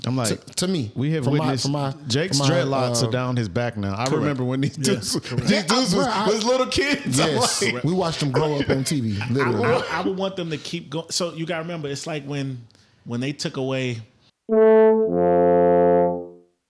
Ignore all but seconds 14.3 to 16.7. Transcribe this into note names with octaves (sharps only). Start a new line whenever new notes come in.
A3
F2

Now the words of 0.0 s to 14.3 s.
I'm like, to, to me, we have from my- witnessed from my- Jake's from my, dreadlocks uh, are down his back now. I remember when these dudes, these Yeah, dudes was, I- I- was little kids. Yes, like, we watched them grow up on TV. I, Literally, I, I would want them to keep going. So you got to remember, it's like when when they took away